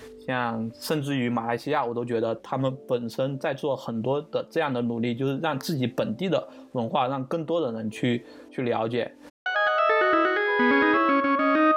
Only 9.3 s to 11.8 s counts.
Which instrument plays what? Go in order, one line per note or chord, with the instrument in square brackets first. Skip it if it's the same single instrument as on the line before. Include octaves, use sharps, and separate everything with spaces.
[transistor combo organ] F#5
[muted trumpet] D#5 [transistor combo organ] G#5
[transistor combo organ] F#5
E5
A4
F#4
E4
F#4
G#4
[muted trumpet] B4
[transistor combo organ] B3
C#4
D#4
[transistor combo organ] E4 [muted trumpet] C#5
[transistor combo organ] C#4
C#4
[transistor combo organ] C#4 [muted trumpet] D#5
[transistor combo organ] D#4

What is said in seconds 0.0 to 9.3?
像甚至于马来西亚，我都觉得他们本身在做很多的这样的努力，就是让自己本地的文化，让更多的人去去了解，